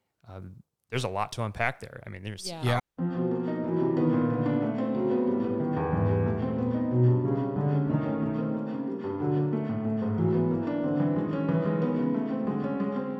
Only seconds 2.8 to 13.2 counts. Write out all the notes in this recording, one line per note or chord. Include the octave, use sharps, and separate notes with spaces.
F3 C4
B2
A#3
D#4
E3 F#3
C3
D#3 B3
A#2
D3 B3
D4
A3
C4
C#3 F#3
B3
A2 G3
B3
D#3
E2
G#2 E3
G3
A#2 A3
C4
B3
D#4
B2 F#3
G2
C#3 G3
C3
D3 G#3
C#4
D#3 A3
C#4
A3
C4
A#3
C#3
G3
G2
D3 F#3
A#3
A3
A2
A3
G#2
E3 F#3
B3
E3 A#3
D4
D3 C4
E3
D#3 G#3
C#4
D#3 E3
G#3
B3
C#3
A3
C4
D3 G#3
C#4
G#3
C4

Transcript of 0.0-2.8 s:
Um, there's a lot to unpack there. I mean, there's Yeah. Yeah.